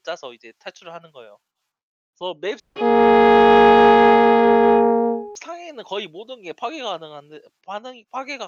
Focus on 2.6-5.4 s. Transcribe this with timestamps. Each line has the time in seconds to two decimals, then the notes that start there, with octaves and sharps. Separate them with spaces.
2.82 A#3 G#4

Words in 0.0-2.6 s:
짜서 이제 탈출을 하는 거예요. 그래서 맵